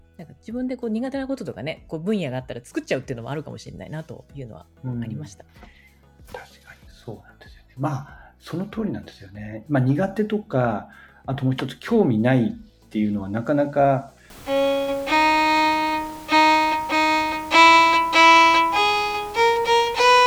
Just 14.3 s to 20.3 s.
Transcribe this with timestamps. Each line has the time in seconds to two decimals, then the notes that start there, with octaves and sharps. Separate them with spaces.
14.46 C#4
15.08 D#4
16.29 D#4
16.90 D#4
17.51 E4
18.13 E4
18.73 G#4
19.35 A#4
19.65 A#4
19.95 B4